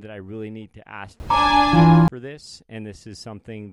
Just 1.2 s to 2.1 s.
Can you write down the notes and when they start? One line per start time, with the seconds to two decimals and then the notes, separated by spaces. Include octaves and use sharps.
1.30 D4 G#5 A#5 D6
1.73 E3 F4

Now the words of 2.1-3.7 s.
for this. And this is something